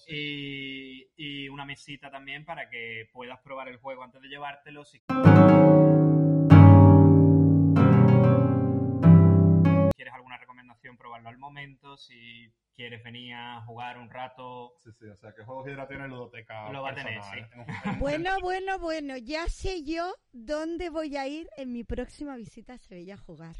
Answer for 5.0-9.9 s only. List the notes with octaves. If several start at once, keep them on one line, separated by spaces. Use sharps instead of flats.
C4
G#2 D#3 F#3 B3 C#4
C4
C#4
G2 D#3 G3 A#3 C#4
B2 G3 A#3 C4
C#4
C#4
C4
G2 E3 G3
C#4